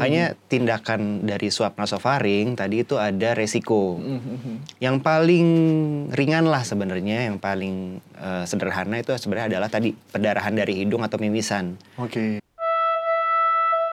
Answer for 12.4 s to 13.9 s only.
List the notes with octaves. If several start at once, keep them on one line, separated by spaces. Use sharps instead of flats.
E5
E5